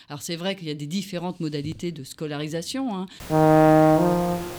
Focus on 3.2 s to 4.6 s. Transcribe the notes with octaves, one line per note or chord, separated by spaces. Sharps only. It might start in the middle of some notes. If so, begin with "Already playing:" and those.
D#3
F3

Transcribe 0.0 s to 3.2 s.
Alors c'est vrai qu'il y a des différentes modalités de scolarisation. Hein.